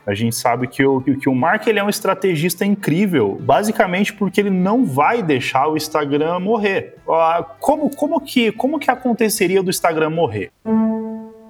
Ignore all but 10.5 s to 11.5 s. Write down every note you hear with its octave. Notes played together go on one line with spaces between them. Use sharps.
A3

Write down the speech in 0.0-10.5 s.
A gente sabe que o, que, o Mark ele é um estrategista incrível, basicamente porque ele não vai deixar o Instagram morrer. Uh, como, como, que, como que aconteceria do Instagram morrer?